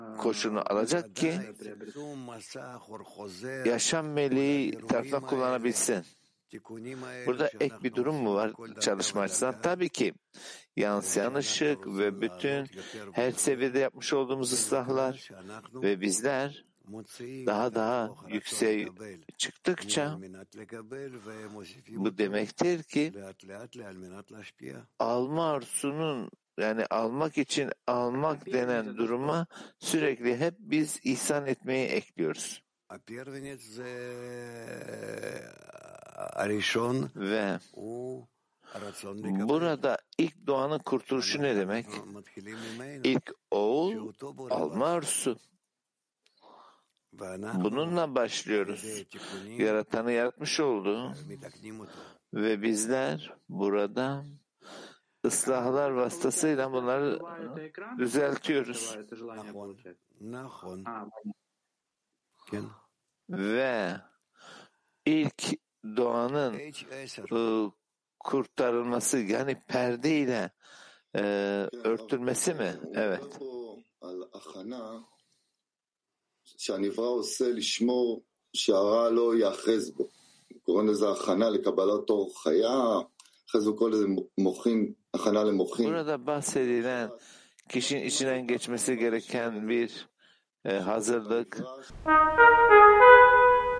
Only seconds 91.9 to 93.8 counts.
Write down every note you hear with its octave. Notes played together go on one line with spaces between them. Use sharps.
D#4
A#4
G#4
B4